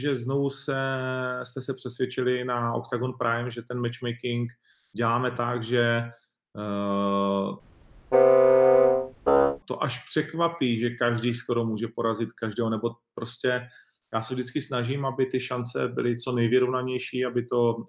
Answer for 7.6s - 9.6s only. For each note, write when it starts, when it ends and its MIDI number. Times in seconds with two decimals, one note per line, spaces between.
8.12 9.05 48
8.12 9.05 59
9.27 9.48 37